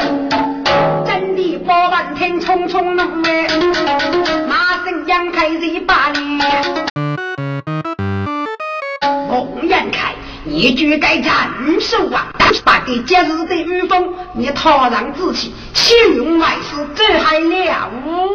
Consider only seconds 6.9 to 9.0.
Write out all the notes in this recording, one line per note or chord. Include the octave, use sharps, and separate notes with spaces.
D3
F#4
C#3
D#3
E4
G2
D4
A4
D#5
C#5